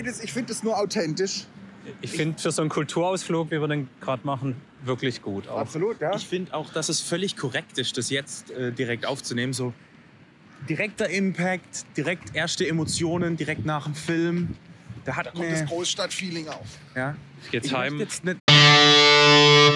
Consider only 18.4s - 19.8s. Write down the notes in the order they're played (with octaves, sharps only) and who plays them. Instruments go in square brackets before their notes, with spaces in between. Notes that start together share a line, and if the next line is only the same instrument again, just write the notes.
[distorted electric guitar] D3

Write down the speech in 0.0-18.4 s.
das, ich finde das nur authentisch. Ich finde für so einen Kulturausflug, wie wir den gerade machen, wirklich gut. Auch. Absolut, ja. Ich finde auch, dass es völlig korrekt ist, das jetzt äh, direkt aufzunehmen. So direkter Impact, direkt erste Emotionen, direkt nach dem Film. Da hat Kommt das Großstadtfeeling auf. ja. Ich gehe jetzt Ich heim. möchte, jetzt nicht,